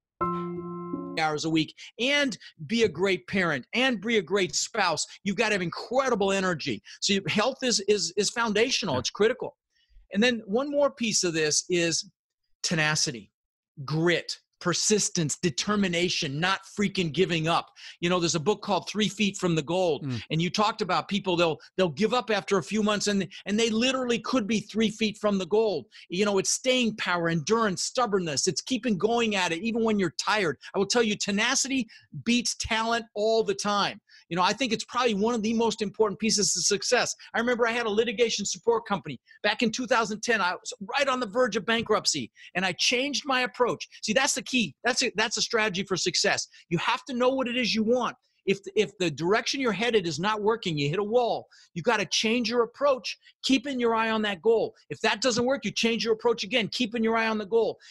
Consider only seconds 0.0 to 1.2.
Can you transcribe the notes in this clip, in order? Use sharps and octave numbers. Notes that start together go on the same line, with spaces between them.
F3 C6 E6
F3
C#4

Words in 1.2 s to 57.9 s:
hours a week and be a great parent and be a great spouse, you've got to have incredible energy. So, health is, is, is foundational, it's critical. And then one more piece of this is tenacity, grit, persistence, determination, not freaking giving up. You know, there's a book called Three Feet from the Gold, mm. and you talked about people they'll they'll give up after a few months, and and they literally could be three feet from the gold. You know, it's staying power, endurance, stubbornness. It's keeping going at it even when you're tired. I will tell you, tenacity beats talent all the time. You know, I think it's probably one of the most important pieces of success. I remember I had a litigation support company back in 2010. I was right on the verge of bankruptcy, and I changed my approach. See, that's the key. That's a, that's a strategy for success. You have to know what it is you want if if the direction you're headed is not working you hit a wall. You got to change your approach keeping your eye on that goal. If that doesn't work you change your approach again keeping your eye on the goal.